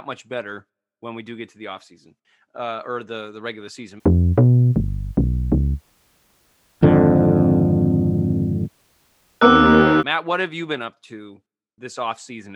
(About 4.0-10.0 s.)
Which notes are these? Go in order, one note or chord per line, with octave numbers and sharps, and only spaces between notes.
F2
B2
G1
B1
C#2
G#1 F2 D3
D#2 B3 C4 A#4 D6 E6 F#6